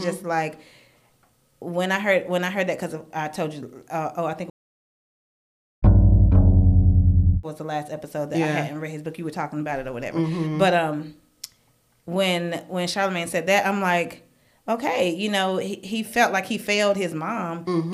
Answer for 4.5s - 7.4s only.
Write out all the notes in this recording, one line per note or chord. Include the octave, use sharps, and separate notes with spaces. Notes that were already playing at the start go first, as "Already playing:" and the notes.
G#1 F#2
E1 F#2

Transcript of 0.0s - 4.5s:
just like when I heard when I heard that because I told you uh, oh I think